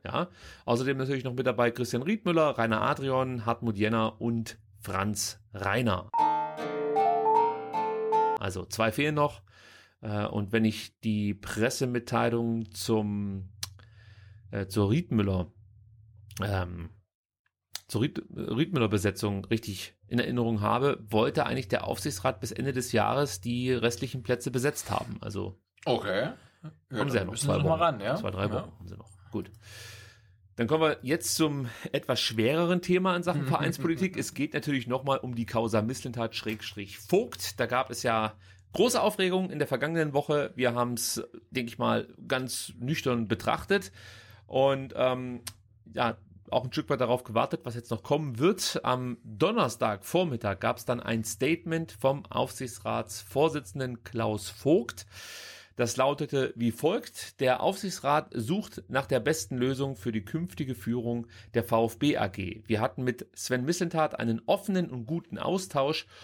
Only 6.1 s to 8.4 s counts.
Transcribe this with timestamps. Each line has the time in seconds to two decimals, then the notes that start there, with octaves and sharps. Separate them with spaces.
6.14 A#5
6.18 D#3 A#3 D#4 A5
6.57 D3 F3 A#3 D#4
6.96 A3 D4 A4 G5
7.05 F5
7.15 G5
7.25 A5
7.35 A#2 G3 C4 A#5
7.73 F3 A3 D4 F4 A4 A5
8.12 F3 C4 F4 A#4 A5